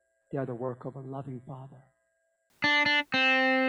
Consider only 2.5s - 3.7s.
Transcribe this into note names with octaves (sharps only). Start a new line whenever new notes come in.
D4
D4
C4